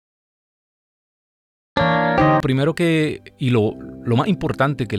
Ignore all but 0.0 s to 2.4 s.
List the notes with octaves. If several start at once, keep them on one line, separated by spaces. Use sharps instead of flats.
E3 A#3 D4 C#5
D3 D#4 G4 C5 D#5